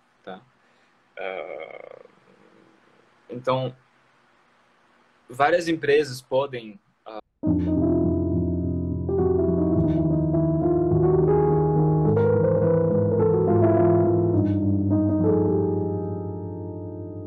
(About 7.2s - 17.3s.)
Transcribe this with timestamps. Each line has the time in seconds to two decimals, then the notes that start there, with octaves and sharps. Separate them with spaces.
7.43 D#4
7.47 F2 D4
7.67 D#4
7.76 C3
7.82 E4
7.85 F4
8.04 F2
8.33 F2
8.62 C3
8.90 C3
9.09 G4
9.18 F2 F#4
9.38 E4
9.48 F3
9.57 D#4
9.70 E4
9.76 D#2
9.84 D#4
9.97 E4
10.04 D#3
10.10 D#4
10.33 D#3 E4
10.61 D#3 F4
10.91 D#2 F#4
11.03 F#4
11.10 G4
11.19 D#3
11.28 G#4
11.48 D#3
11.76 D#3
12.04 G#2 A4
12.16 A#4
12.24 B4
12.33 E3
12.43 C5
12.56 A#4
12.62 E3 B4
12.90 G#2 B4
13.11 A#4
13.19 E3 A4
13.33 F#4
13.47 G#2 F4
13.62 E4
13.76 E3 F4
14.04 E3 E4
14.33 G2 D#4
14.62 G2
14.90 G2 D#4
15.09 D#4
15.19 F3 A4
15.28 G#4
15.48 G4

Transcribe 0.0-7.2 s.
tá? Uh, então, várias empresas podem